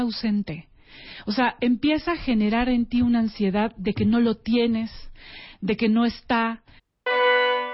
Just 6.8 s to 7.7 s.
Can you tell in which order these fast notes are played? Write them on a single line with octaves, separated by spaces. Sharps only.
B4 D4 B3